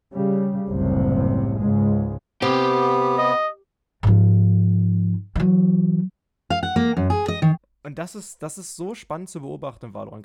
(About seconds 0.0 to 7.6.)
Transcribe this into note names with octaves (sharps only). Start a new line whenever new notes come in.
C#3 G3
F#1 C2 A2 C3
C#2 G#2 G#3
C3 B3 G4 G5
D#5
G#2 F3
E3 F#3
F5
F#5
A#3
F#2
G#4
D#5
D#3